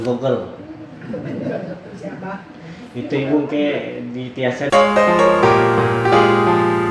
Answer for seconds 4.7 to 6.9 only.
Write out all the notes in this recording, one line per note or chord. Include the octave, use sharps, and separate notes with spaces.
G#3 C#5 F5
C5 D#5
F3
A#4 C#5
A#2 G4 A#4
A#2
G4
G#3 F4 G#4
F3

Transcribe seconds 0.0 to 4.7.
google ibu ke di tiasa